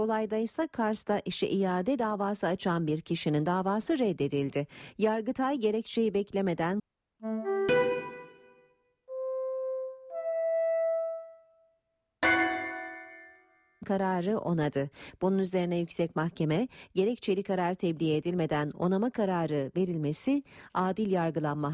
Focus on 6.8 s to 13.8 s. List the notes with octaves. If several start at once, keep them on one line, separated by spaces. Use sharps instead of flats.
A3
G4
B4
C5
E5
E4 F#4 F#5 A6 C7 C#7